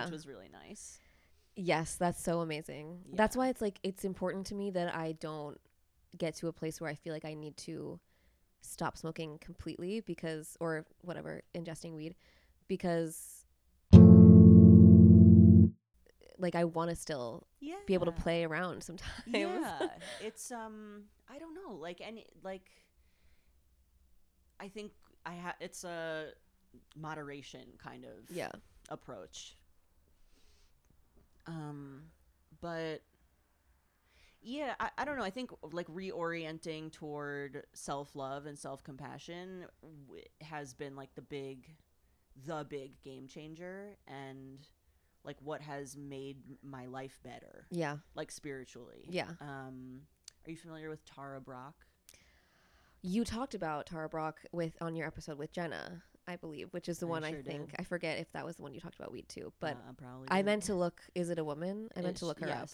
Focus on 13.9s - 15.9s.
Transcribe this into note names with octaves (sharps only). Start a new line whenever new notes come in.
F#2 A2 F3 A3